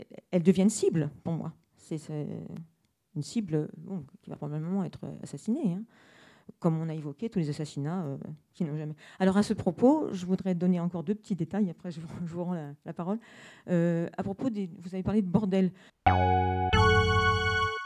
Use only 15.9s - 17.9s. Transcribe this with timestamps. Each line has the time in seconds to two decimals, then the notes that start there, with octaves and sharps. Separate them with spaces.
16.06 F#2 F#5 G#5
16.73 G1 F2 G#2 A4 C#6 F#6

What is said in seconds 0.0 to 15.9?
elle, devient une cible pour moi. C'est une cible qui va probablement être assassinée, hein. comme on a évoqué tous les assassinats euh, qui n'ont jamais. Alors à ce propos, je voudrais donner encore deux petits détails, après je vous, rends la, parole. Euh, à propos des, vous avez parlé de bordel.